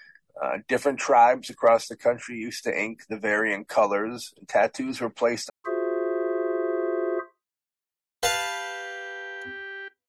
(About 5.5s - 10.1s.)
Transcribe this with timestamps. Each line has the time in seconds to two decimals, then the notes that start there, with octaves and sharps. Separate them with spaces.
5.66 F4 F#4 G#4 C5 E5
8.23 G4 B4 F5 A5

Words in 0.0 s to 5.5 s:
Uh, different tribes across the country used to ink the varying colors, tattoos were placed